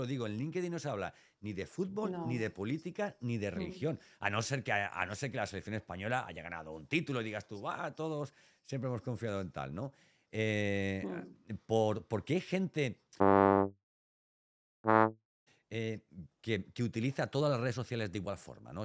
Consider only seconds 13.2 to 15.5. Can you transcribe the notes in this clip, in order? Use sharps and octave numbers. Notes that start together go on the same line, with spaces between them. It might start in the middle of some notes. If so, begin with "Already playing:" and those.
Already playing: G2
A2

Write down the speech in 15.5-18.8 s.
eh, que, que, utiliza todas las redes sociales de igual forma, ¿no?